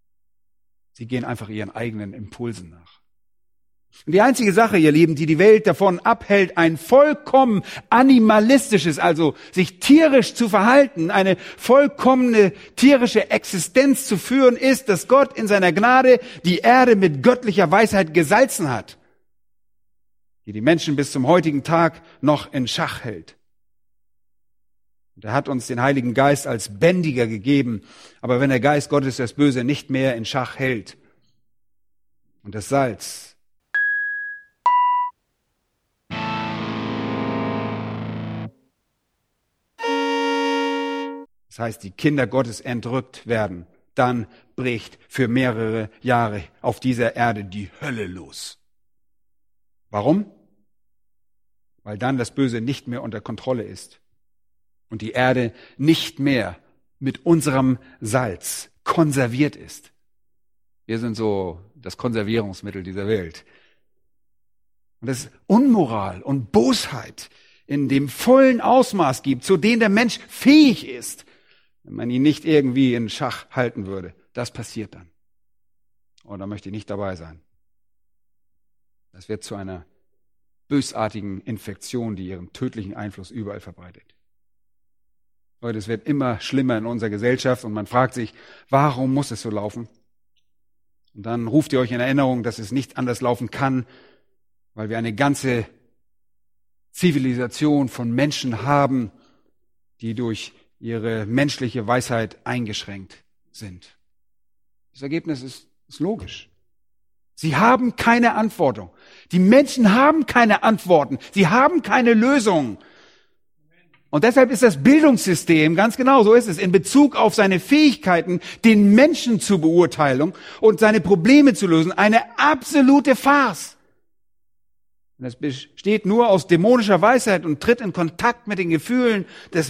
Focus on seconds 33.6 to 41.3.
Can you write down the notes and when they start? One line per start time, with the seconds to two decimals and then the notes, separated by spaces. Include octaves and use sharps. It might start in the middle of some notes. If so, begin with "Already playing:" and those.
33.75 G#6
34.66 B5
36.11 E2 A2 A4 E6
36.57 C3 G#3 A#3
39.80 C#4 A#4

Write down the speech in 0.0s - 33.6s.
Sie gehen einfach ihren eigenen Impulsen nach. Und die einzige Sache, ihr Lieben, die die Welt davon abhält, ein vollkommen animalistisches, also sich tierisch zu verhalten, eine vollkommene tierische Existenz zu führen, ist, dass Gott in seiner Gnade die Erde mit göttlicher Weisheit gesalzen hat, die die Menschen bis zum heutigen Tag noch in Schach hält. Und er hat uns den Heiligen Geist als Bändiger gegeben, aber wenn der Geist Gottes das Böse nicht mehr in Schach hält, und das Salz,